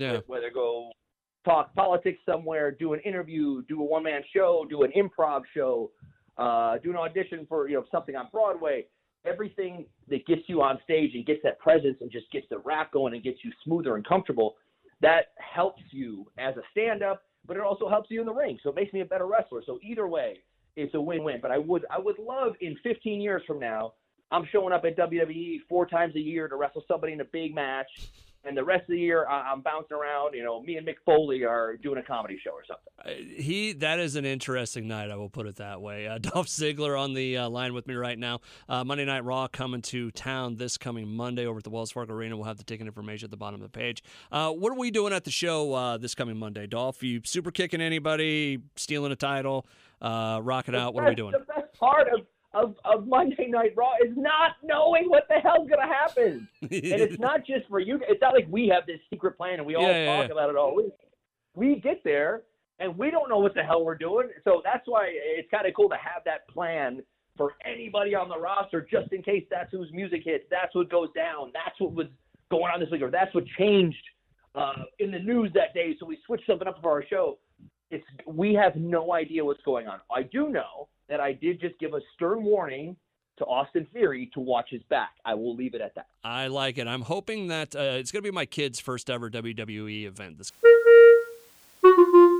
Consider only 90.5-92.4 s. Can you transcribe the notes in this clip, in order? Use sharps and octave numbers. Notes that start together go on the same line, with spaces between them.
A#4
A#4
F#4
F4
F4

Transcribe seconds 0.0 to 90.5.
Yeah. Whether go talk politics somewhere, do an interview, do a one man show, do an improv show, uh, do an audition for you know something on Broadway. Everything that gets you on stage and gets that presence and just gets the rap going and gets you smoother and comfortable, that helps you as a stand up, but it also helps you in the ring. So it makes me a better wrestler. So either way, it's a win win. But I would I would love in 15 years from now, I'm showing up at WWE four times a year to wrestle somebody in a big match. And the rest of the year, I'm bouncing around. You know, me and Mick Foley are doing a comedy show or something. Uh, he that is an interesting night. I will put it that way. Uh, Dolph Ziggler on the uh, line with me right now. Uh, Monday Night Raw coming to town this coming Monday over at the Wells Fargo Arena. We'll have the ticket information at the bottom of the page. Uh, what are we doing at the show uh, this coming Monday, Dolph? You super kicking anybody? Stealing a title? Uh, rocking out? What are we doing? The best part of, of, of Monday Night Raw is not knowing what the hell's going to happen. and it's not just for you. It's not like we have this secret plan and we all Yeah, talk yeah. about it all. We, we get there and we don't know what the hell we're doing. So that's why it's kind of cool to have that plan for anybody on the roster, just in case that's whose music hits, that's what goes down, that's what was going on this week, or that's what changed uh, in the news that day. So we switched something up for our show. It's we have no idea what's going on. I do know that I did just give a stern warning to Austin Theory to watch his back. I will leave it at that. I like it. I'm hoping that uh, it's going to be my kid's first ever WWE event this